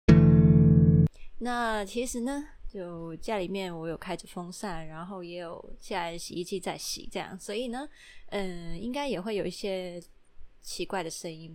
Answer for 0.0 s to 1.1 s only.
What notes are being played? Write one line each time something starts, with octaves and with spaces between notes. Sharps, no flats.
F1 D3 E3 A3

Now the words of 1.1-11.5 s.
那其实呢，就家里面我有开着风扇，然后也有现在洗衣机在洗，这样，所以呢，嗯，应该也会有一些奇怪的声音。